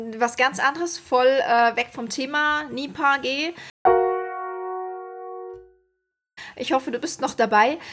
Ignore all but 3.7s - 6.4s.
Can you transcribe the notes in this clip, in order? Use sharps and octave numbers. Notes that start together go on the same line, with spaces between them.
F#4 A#4 F5 F#5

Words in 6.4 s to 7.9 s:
Ich hoffe, du bist noch dabei.